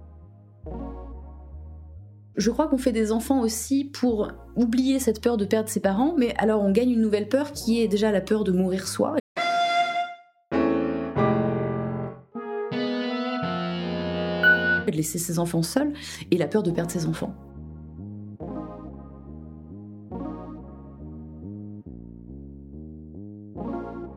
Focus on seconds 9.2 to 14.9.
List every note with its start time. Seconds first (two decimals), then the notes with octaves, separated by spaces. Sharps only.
9.37 F5
10.52 E2 E3 A3 C4 C#4
11.16 F1 A2 G#3 G4 D6
12.35 A#3 G#4
12.73 G#3 B3
13.10 E5 F#5
13.43 F2 F3
13.79 G#3 B3
14.43 F#6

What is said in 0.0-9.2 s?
Je crois qu'on fait des enfants aussi pour oublier cette peur de perdre ses parents, mais alors on gagne une nouvelle peur qui est déjà la peur de mourir soi